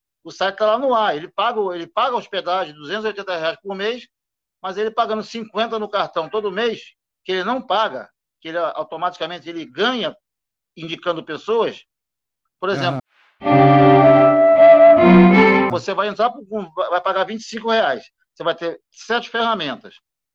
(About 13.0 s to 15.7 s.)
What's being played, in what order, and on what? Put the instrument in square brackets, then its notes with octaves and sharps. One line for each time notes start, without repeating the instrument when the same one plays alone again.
[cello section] C#3 D4 G4 [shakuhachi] F5
[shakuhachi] E5
[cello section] D4
F#3 B3 F4
G3 C4 A4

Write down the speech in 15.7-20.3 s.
você vai entrar, vai pagar 25 reais. Você vai ter sete ferramentas.